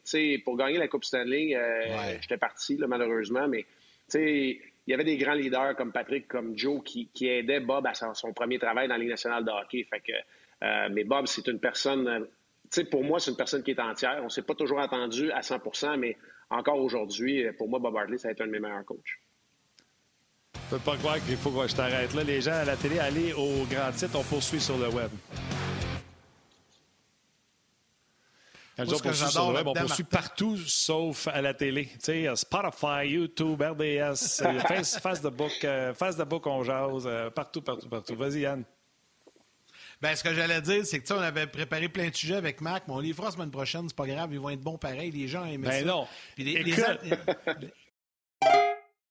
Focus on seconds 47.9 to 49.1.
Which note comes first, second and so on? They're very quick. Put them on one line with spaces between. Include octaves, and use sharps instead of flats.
G5 E5 F5 G#4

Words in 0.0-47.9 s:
Tu sais, pour gagner la Coupe Stanley, euh, Ouais. j'étais parti, là, malheureusement, mais tu sais, il y avait des grands leaders comme Patrick, comme Joe, qui, qui aidaient Bob à son, son premier travail dans la Ligue nationale de hockey. Fait que, euh, mais Bob, c'est une personne, tu sais, pour moi, c'est une personne qui est entière. On s'est pas toujours attendu à 100% mais encore aujourd'hui, pour moi, Bob Hartley, ça a été un de mes meilleurs coachs. Je peux pas croire qu'il faut que je t'arrête là. Les gens à la télé, allez au grand titre, on poursuit sur le web. Quand je Moi, dis ce on que poursuit sur web, on poursuit partout sauf à la télé. Euh, Spotify, YouTube, RDS, euh, face, face de book, euh, face de book, on jase, euh, partout, partout, partout. Vas-y, Yann. Ben, ce que j'allais dire, c'est que on avait préparé plein de sujets avec Mac, mais on les fera la semaine prochaine, c'est pas grave, ils vont être bons pareil, les gens aiment Ben ça. non. Puis les, les Écoute. an-